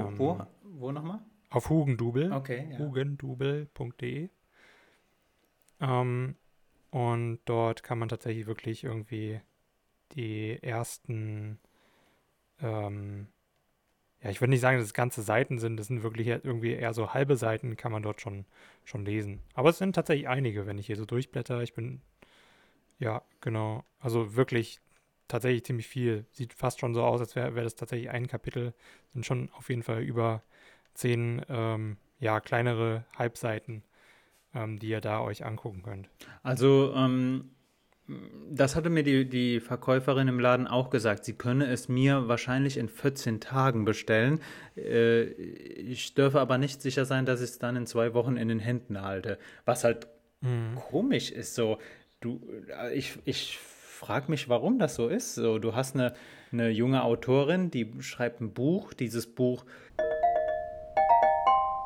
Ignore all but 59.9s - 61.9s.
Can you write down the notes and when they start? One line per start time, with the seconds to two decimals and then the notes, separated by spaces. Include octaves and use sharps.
59.99 F4 D#5
60.03 A#4
60.11 D#5
60.23 F5
60.36 D#5
60.48 D#5
60.97 D#5 G5
61.09 F5 A#5
61.22 D#5 G5
61.47 G5 C6